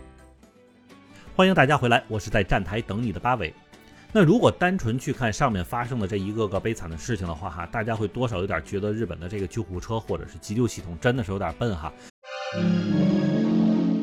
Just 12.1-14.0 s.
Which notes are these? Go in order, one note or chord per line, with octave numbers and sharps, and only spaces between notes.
C5 D5 G5 D#6 F6 F#6
G#2 F3 G#3 F6 G#6
D3 F3 G3 D#4 C#5 G#6
F3 A3 C#4 D#4